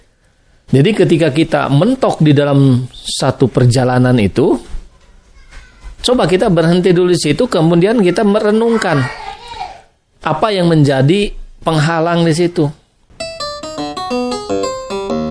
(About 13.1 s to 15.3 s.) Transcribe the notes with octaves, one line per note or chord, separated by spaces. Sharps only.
E5
D5
D#4
D3
F#4
B3
G#4
G2
C5
G3
D#2